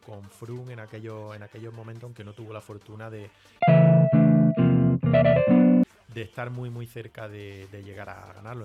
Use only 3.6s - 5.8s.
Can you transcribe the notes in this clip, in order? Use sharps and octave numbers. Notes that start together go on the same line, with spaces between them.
F5
C#3 E3 A3 E5
C#3 E3 A3 D4
E2 C3 F3 A#3
E2 C3 A#3
D5 E5
D5 E5
C5 D5
A2 F#3 B3 D4